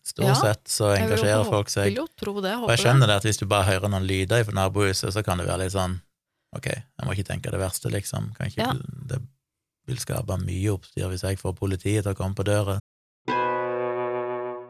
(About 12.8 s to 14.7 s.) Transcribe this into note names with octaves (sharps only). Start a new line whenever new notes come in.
B2 B4 C5 G#5